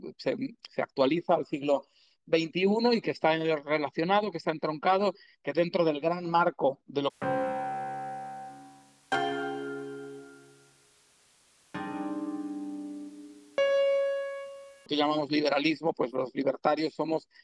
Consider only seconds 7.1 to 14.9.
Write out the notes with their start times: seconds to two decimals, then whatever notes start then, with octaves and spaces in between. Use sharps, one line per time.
7.22 C#2 C5
9.12 C#3 F4 G5 F6
11.74 G3 C4 D4 D#4 G#4
13.58 C#5